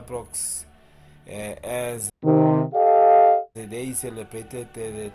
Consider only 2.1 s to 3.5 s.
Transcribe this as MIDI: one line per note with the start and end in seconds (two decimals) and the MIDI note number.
2.24 2.63 48
2.24 2.63 51
2.74 3.38 67
2.74 3.38 69
2.74 3.38 75
2.74 3.38 77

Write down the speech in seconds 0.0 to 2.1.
Ibrox, uh, as